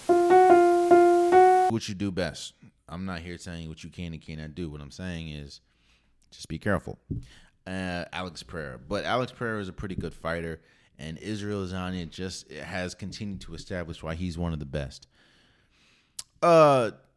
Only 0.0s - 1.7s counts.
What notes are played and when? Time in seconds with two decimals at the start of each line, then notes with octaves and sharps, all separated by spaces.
0.09 F4
0.30 F#4
0.50 F4
0.91 F4
1.32 F#4